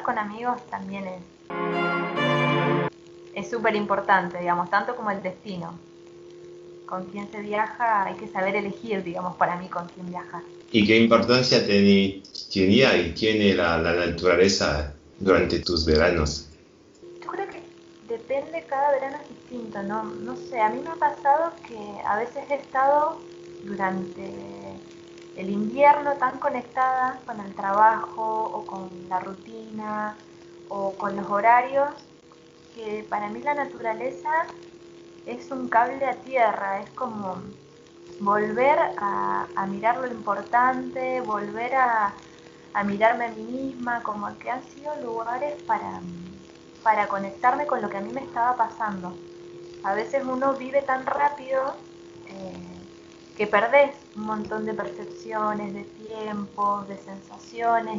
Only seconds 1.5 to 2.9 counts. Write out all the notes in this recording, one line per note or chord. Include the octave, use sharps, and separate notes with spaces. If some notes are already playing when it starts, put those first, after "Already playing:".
Already playing: F3 G#3 C#4
F5
D3 F3 B3 D4 D5